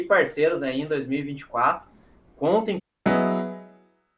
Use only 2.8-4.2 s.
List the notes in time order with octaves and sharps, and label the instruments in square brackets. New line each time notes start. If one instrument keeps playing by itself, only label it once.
[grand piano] F#3 B3 E4 G#4 D#5